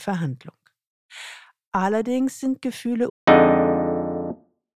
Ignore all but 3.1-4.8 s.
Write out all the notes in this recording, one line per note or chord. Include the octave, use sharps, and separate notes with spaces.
F2 D3 G#3 D#4 F#5